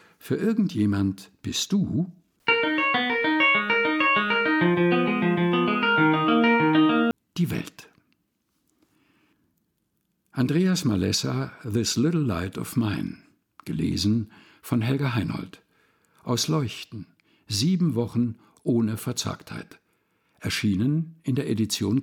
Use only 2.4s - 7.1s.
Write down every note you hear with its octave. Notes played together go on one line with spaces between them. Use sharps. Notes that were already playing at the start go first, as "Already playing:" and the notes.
A#4
D#4
C#5
B3
A#4
D#4
C#5
G#3
A#4
D#4
C#5
G#3
A#4
D#4
F3
F3
B3
G#3
F3
F3
B3
G#3
A#4
D#3
D#4
A#3
A#4
D#3
D#4
A#3